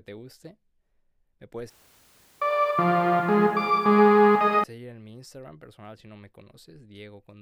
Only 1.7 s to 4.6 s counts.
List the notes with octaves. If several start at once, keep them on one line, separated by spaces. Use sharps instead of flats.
D5
F3
G#3
D6
G#3
D#5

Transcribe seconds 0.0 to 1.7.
te guste. Me puedes